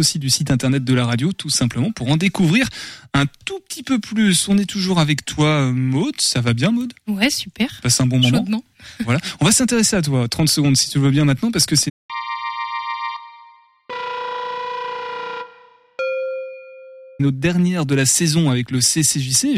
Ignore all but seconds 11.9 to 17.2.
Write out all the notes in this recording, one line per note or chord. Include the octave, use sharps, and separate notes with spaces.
A#5 C6 D6
A#4 B4
C5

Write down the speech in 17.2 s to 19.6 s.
notre dernière de la saison avec le CCJC.